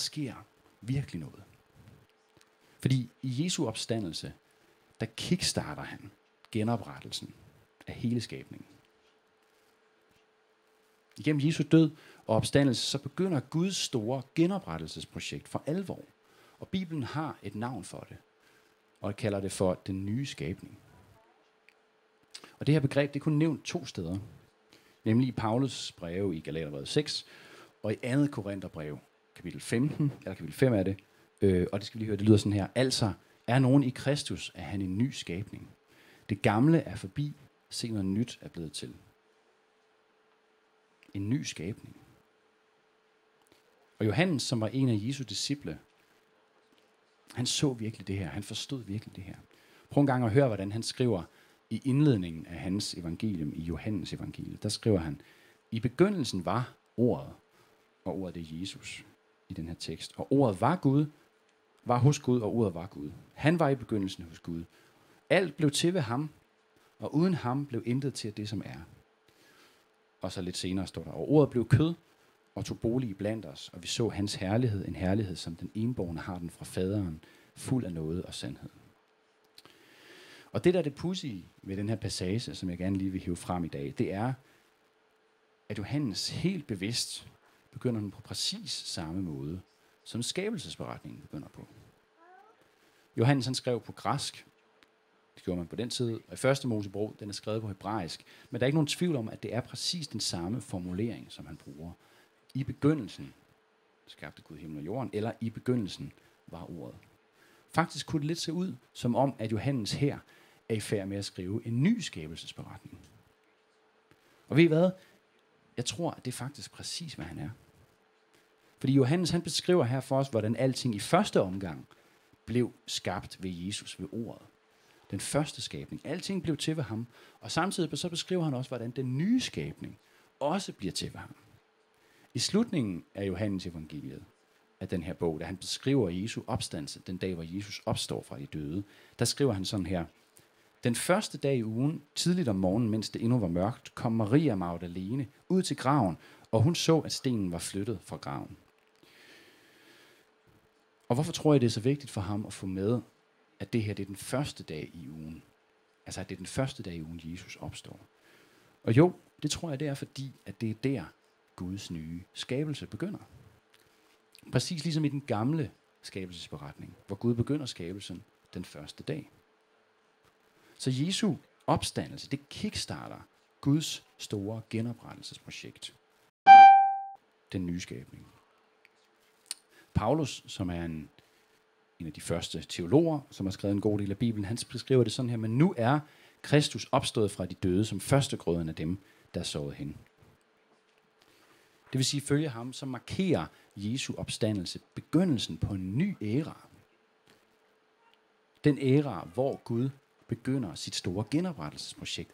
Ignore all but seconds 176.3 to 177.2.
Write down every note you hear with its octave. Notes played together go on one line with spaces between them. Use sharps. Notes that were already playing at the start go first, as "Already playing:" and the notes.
G5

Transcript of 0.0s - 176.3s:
sker virkelig noget. Fordi i Jesu opstandelse, der kickstarter han genoprettelsen af hele skabningen. Igennem Jesu død og opstandelse, så begynder Guds store genoprettelsesprojekt for alvor. Og Bibelen har et navn for det, og kalder det for den nye skabning. Og det her begreb, det er kun nævnt to steder. Nemlig i Paulus breve i Galaterbrevet 6, og i andet Korintherbrev, kapitel 15, eller kapitel 5 er det, øh, og det skal vi lige høre, det lyder sådan her. Altså, er nogen i Kristus, er han en ny skabning. Det gamle er forbi, se noget nyt er blevet til. En ny skabning. Og Johannes, som var en af Jesu disciple, han så virkelig det her. Han forstod virkelig det her. Prøv en gang at høre, hvordan han skriver i indledningen af hans evangelium, i Johannes evangeliet. Der skriver han, i begyndelsen var ordet, og ordet er Jesus i den her tekst. Og ordet var Gud, var hos Gud, og ordet var Gud. Han var i begyndelsen hos Gud. Alt blev til ved ham, og uden ham blev intet til det, som er. Og så lidt senere står der, og ordet blev kød og tog bolig blandt os, og vi så hans herlighed, en herlighed, som den enborgne har den fra faderen, fuld af noget og sandhed. Og det, der er det pudsige ved den her passage, som jeg gerne lige vil hive frem i dag, det er, at Johannes helt bevidst begynder den på præcis samme måde, som skabelsesberetningen begynder på. Johannes han skrev på græsk, det gjorde man på den tid, og i første Mosebog, den er skrevet på hebraisk, men der er ikke nogen tvivl om, at det er præcis den samme formulering, som han bruger. I begyndelsen skabte Gud himmel og jorden, eller i begyndelsen var ordet. Faktisk kunne det lidt se ud, som om, at Johannes her er i færd med at skrive en ny skabelsesberetning. Og ved I hvad? Jeg tror, at det er faktisk præcis, hvad han er. Fordi Johannes han beskriver her for os, hvordan alting i første omgang blev skabt ved Jesus, ved ordet. Den første skabning. Alting blev til ved ham. Og samtidig så beskriver han også, hvordan den nye skabning også bliver til ved ham. I slutningen af Johannes evangeliet, af den her bog, da han beskriver Jesu opstandelse, den dag, hvor Jesus opstår fra de døde, der skriver han sådan her. Den første dag i ugen, tidligt om morgenen, mens det endnu var mørkt, kom Maria Magdalene ud til graven, og hun så, at stenen var flyttet fra graven. Og hvorfor tror jeg, det er så vigtigt for ham at få med, at det her det er den første dag i ugen? Altså, at det er den første dag i ugen, Jesus opstår. Og jo, det tror jeg, det er fordi, at det er der, Guds nye skabelse begynder. Præcis ligesom i den gamle skabelsesberetning, hvor Gud begynder skabelsen den første dag. Så Jesu opstandelse, det kickstarter Guds store genoprettelsesprojekt,